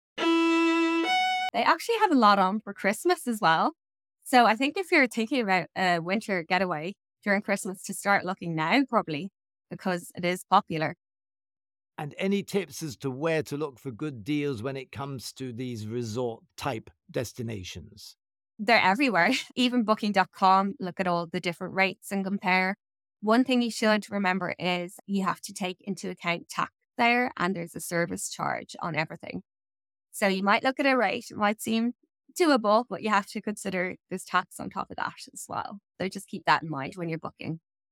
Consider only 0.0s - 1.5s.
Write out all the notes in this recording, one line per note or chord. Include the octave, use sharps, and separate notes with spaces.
E4
F#5